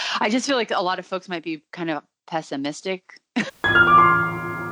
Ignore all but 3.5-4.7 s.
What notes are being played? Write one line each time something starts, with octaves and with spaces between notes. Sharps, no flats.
G#6
F6
D6
C6